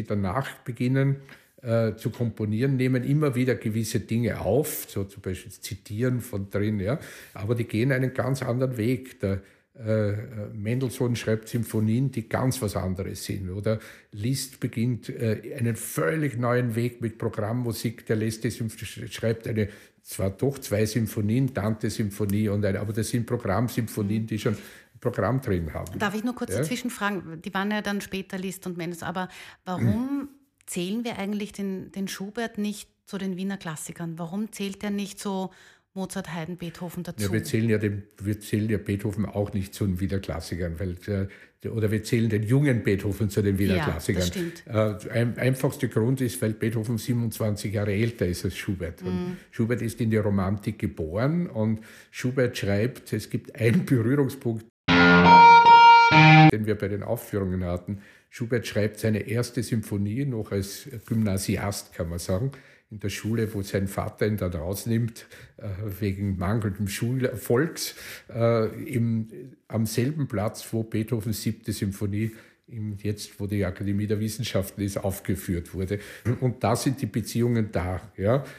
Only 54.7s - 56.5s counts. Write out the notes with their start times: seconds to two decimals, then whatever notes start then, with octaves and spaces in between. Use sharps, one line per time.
54.89 F2
55.26 A#4
55.66 A#4
56.12 D#3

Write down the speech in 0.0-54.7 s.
danach beginnen äh, zu komponieren, nehmen immer wieder gewisse Dinge auf, so zum Beispiel Zitieren von drin, ja. Aber die gehen einen ganz anderen Weg. Der, äh, Mendelssohn schreibt Symphonien, die ganz was anderes sind. Oder Liszt beginnt äh, einen völlig neuen Weg mit Programmmusik. Der letzte schreibt eine, zwar doch zwei Symphonien, Dante-Symphonie und eine, aber das sind Programmsymphonien, die schon ein Programm drin haben. Darf ich nur kurz ja? dazwischen fragen? Die waren ja dann später Liszt und Mendelssohn, aber warum hm. zählen wir eigentlich den, den Schubert nicht zu den Wiener Klassikern? Warum zählt er nicht so Mozart, Haydn, Beethoven dazu. Ja, wir zählen ja, den, wir zählen ja Beethoven auch nicht zu den Wiener Klassikern, weil, äh, oder wir zählen den jungen Beethoven zu den Wiener ja, Klassikern. Das stimmt. Äh, ein, einfachster Grund ist, weil Beethoven 27 Jahre älter ist als Schubert. Mhm. Schubert ist in die Romantik geboren und Schubert schreibt, es gibt einen Berührungspunkt,